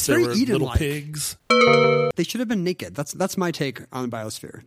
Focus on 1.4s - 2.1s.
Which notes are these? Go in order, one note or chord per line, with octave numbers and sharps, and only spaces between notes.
A#3 B4
A#4
D3
B4
D3